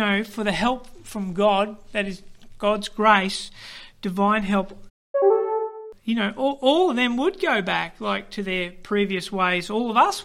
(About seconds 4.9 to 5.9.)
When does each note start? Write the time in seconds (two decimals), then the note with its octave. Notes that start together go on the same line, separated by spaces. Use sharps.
5.14 C#5
5.22 G4
5.30 A4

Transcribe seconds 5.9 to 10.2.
you know, all, all of them would go back like to their previous ways. All of us